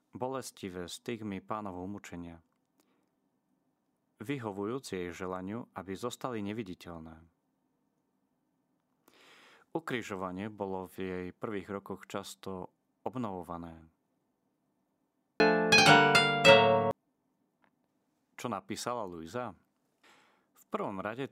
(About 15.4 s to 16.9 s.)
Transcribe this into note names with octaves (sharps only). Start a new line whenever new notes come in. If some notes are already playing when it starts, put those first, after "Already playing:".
Already playing: F3 A3 D4 G#5
G#5
G5
D3 G3 A#3 F#5
F5
A2 F#3 A#3 E5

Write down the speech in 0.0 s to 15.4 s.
bolestivé stigmy pánovho mučenia, vyhovujúc jej želaniu, aby zostali neviditeľné. Ukrižovanie bolo v jej prvých rokoch často obnovované